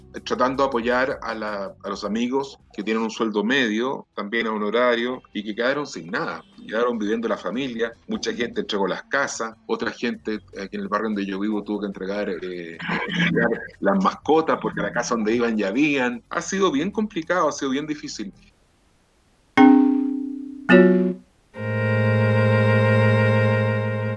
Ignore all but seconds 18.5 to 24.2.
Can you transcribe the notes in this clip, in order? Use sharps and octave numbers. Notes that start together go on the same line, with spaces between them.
C4 D4 G#4 G5
F#3 B3 F4 F#4 C#5
A2 G#3 A#4 C5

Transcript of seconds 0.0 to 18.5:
tratando de apoyar a, la, los amigos que tienen un sueldo medio, también a un horario, y que quedaron sin nada, quedaron viviendo la familia, mucha gente entregó las casas, otra gente aquí en el barrio donde yo vivo tuvo que entregar, eh, las mascotas porque la casa donde iban ya habían. Ha sido bien complicado, ha sido bien difícil.